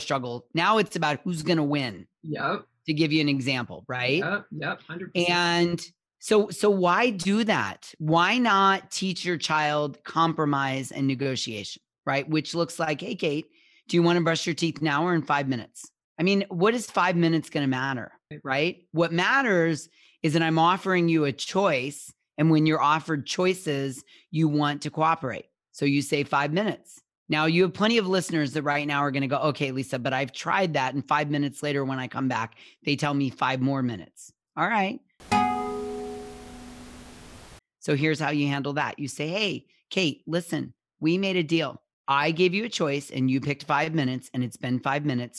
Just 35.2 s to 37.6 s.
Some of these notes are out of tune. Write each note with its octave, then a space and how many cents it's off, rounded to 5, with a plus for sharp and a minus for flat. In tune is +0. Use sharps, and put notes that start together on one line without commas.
B3 +0 G#4 +0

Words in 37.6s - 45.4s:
So here's how you handle that. You say, Hey, Kate, listen, we made a deal. I gave you a choice and you picked five minutes and it's been five minutes.